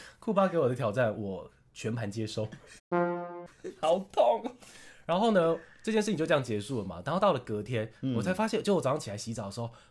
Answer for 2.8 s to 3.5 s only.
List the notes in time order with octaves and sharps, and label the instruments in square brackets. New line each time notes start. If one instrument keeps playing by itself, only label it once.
[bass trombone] F3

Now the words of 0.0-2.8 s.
库巴给我的挑战，我全盘接收，